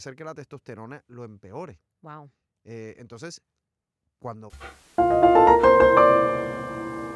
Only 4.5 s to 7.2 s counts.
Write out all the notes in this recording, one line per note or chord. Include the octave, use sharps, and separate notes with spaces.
F4 F5
D#5
F4 F5
A4 A5
A#4 A#5
C5 C6
C5 C6
D5 D6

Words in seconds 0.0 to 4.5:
ser que la testosterona lo empeore. Wow. Eh, entonces, cuando